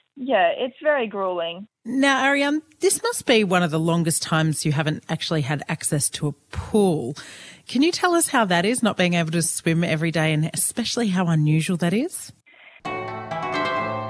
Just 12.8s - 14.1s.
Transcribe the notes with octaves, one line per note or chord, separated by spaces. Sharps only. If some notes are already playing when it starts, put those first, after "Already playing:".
A2 F#4
A3
E3 E4
F#4
D4 C5 E5
C5 E5
A2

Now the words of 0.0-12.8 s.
yeah, it's very grueling. Now, Ariarne, this must be one of the longest times you haven't actually had access to a pool. Can you tell us how that is, not being able to swim every day, and especially how unusual that is?